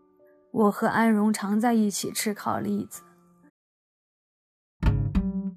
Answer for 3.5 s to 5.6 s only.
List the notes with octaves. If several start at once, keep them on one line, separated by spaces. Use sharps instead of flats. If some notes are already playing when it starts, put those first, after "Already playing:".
G#1 C#3
F#3 G3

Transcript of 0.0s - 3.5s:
我和安荣常在一起吃烤栗子，